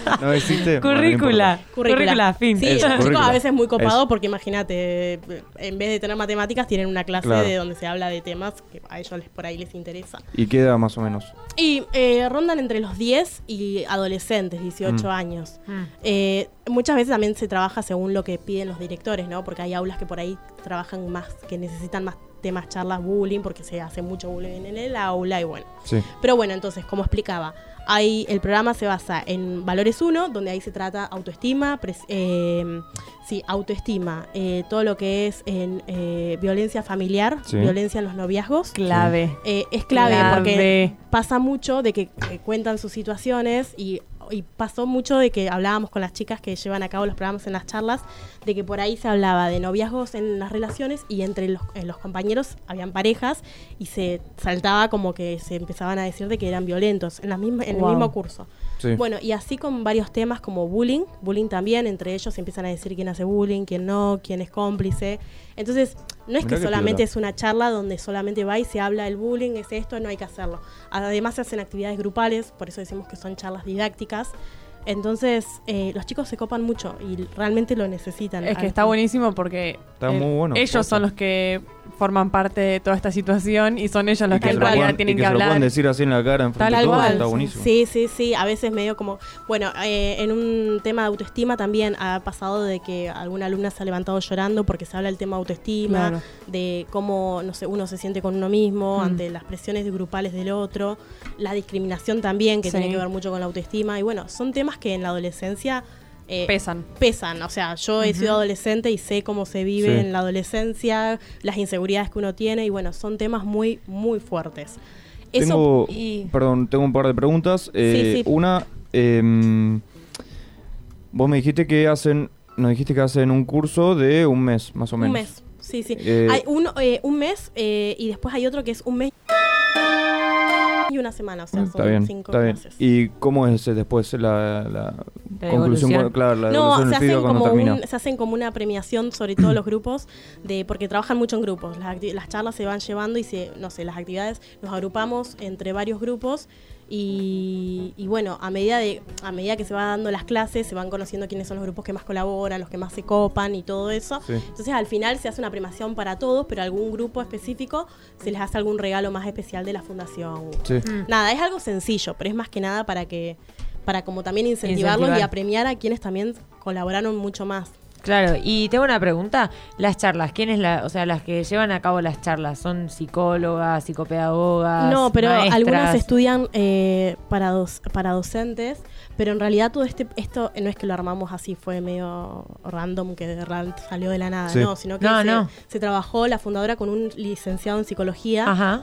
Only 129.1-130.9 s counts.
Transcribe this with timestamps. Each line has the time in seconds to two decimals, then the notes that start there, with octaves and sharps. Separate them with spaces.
129.29 D#5 E5 D#6 A6
129.75 D#4 D5 D#5 G5
130.15 C6
130.48 F4 F5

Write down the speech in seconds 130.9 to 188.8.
y una semana, o sea, Está son bien, cinco está bien. clases. ¿Y cómo es eh, después la, la La conclusión? evolución. Claro, la No, se hacen, como termina. un- se hacen como una premiación sobre todos los grupos, de porque trabajan mucho en grupos. Las, las charlas se van llevando y se, no sé, las actividades nos agrupamos entre varios grupos y, y bueno, a medida de a medida que se van dando las clases, se van conociendo quiénes son los grupos que más colaboran, los que más se copan y todo eso. Sí. Entonces al final se hace una premiación para todos, pero a algún grupo específico se les hace algún regalo más especial de la fundación. Sí. Nada, es algo sencillo, pero es más que nada para que para como también incentivarlos Incentivar. y a premiar a quienes también colaboraron mucho más. Claro, y tengo una pregunta. Las charlas, ¿quién es la, o sea, las que llevan a cabo las charlas? ¿Son psicólogas, psicopedagogas? No, pero maestras? algunas estudian eh, para, dos, para docentes, pero en realidad todo este esto no es que lo armamos así, fue medio random, que de salió de la nada, Sí. no, sino que No, se, no. se trabajó la fundadora con un licenciado en psicología, Ajá.